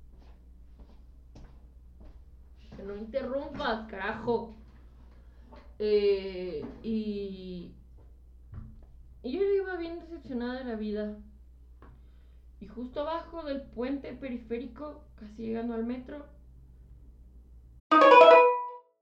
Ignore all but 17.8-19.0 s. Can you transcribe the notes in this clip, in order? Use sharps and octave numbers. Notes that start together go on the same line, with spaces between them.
D#4
C#5
B4
E5
B4